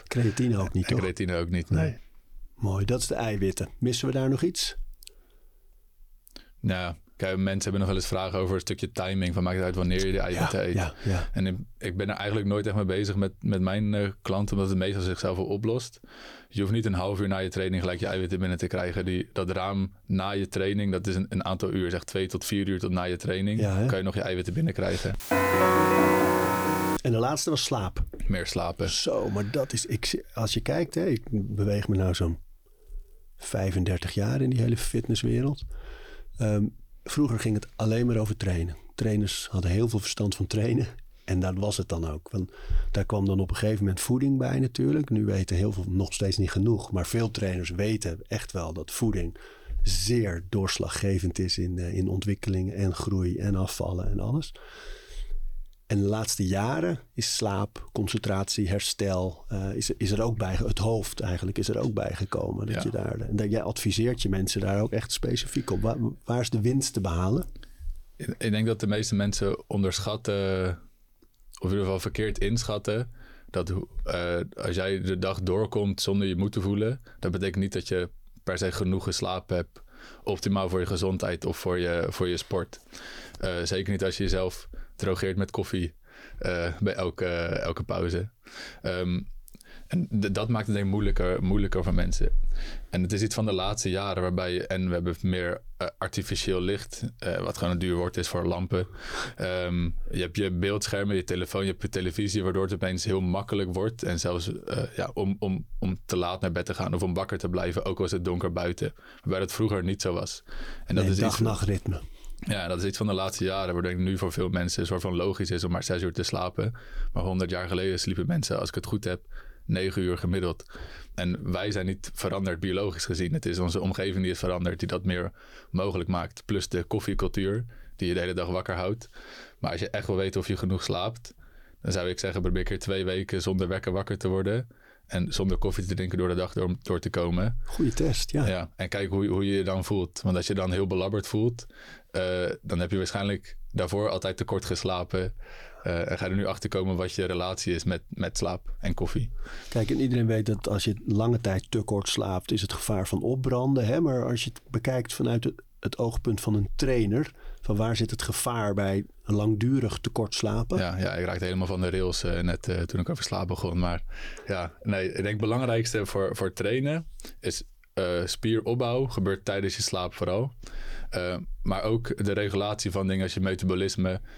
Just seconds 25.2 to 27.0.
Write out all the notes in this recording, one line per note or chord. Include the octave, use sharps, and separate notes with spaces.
F#2 B4
F#3
C#5
D#3
B4
F#2
F#2
F#3
D#3